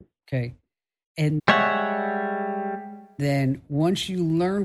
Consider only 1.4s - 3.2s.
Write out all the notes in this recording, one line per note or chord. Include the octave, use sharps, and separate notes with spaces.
G3 G#3 C#5 E5 F#5